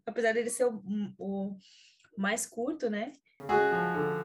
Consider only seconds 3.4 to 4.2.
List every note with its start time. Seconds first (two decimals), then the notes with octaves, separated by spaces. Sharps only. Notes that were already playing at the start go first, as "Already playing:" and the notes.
Already playing: C#3
3.49 G#3 F#4 G#4
3.71 F3
3.94 D3